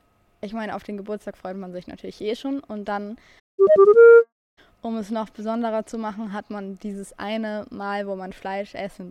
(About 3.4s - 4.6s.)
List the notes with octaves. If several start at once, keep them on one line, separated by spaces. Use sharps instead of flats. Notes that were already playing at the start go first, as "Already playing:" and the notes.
G4
D#5
G4
G#4
A#4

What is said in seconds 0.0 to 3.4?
ich meine, auf den Geburtstag freut man sich natürlich eh schon. Und dann,